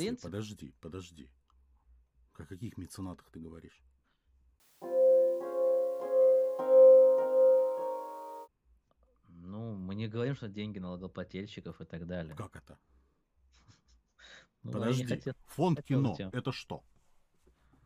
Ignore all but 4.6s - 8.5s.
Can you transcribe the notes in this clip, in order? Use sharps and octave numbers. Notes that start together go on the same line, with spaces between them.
G3 C4 F4
C#4 G#4 C5 F5
C#4 G#4 C5 F5
C4 D#4 A#4
C4 D#4 A#4
D#4 A#4 C#5